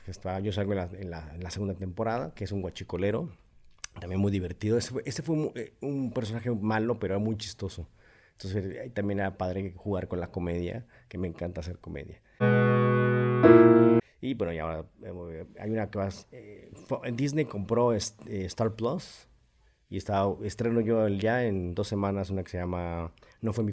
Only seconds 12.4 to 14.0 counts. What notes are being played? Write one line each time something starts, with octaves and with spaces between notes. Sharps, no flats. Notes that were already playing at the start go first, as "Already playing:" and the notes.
Already playing: B2 G#3
A#2 A#3 E4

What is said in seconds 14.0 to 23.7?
Y bueno, y ahora eh, hay una que vas... eh, Disney compró eh, Star Plus y está, estreno yo ya en dos semanas una que se llama No fue mi